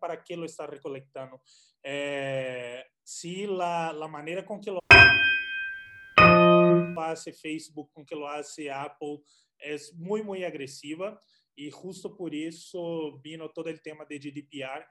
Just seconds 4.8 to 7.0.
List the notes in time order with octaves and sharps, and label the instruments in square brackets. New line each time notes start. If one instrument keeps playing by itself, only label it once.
[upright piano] G6 D#7
[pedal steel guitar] F3 D#5 [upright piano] D#7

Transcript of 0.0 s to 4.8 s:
para que lo estás recolectando. É, se a, a maneira com que lo